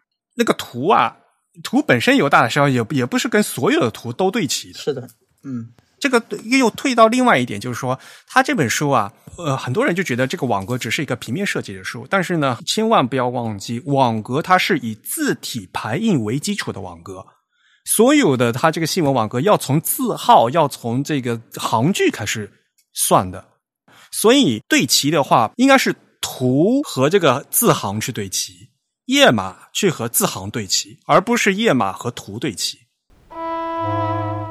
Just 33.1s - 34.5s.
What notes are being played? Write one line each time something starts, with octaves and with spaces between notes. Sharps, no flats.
E4
G#2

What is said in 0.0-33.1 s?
那个图啊，图本身有大小，也也不是跟所有的图都对齐的。是的，嗯，这个又退到另外一点，就是说，他这本书啊，呃，很多人就觉得这个网格只是一个平面设计的书，但是呢，千万不要忘记，网格它是以字体排印为基础的网格，所有的它这个新闻网格要从字号，要从这个行距开始算的。所以对齐的话，应该是图和这个字行去对齐，页码去和字行对齐，而不是页码和图对齐。